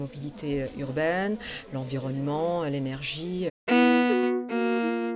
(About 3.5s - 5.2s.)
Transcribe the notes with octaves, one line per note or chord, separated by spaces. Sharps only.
B3 E4
A4
F#4
A#3 F#4
E4
F4